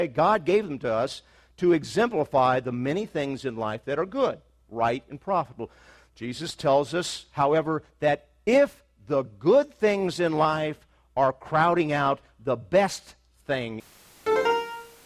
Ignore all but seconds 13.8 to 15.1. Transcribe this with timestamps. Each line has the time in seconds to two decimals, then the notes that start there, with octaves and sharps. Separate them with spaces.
14.26 A4
14.36 C5
14.45 A#4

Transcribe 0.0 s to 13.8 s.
God gave them to us to exemplify the many things in life that are good, right, and profitable. Jesus tells us, however, that if the good things in life are crowding out the best thing